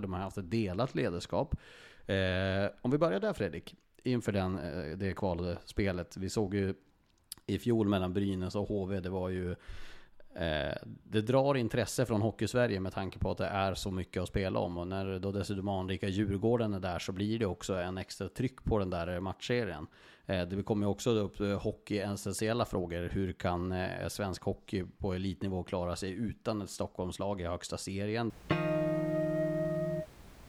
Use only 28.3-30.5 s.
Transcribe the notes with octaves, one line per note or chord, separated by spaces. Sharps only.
D#3 F3 D#4 D#5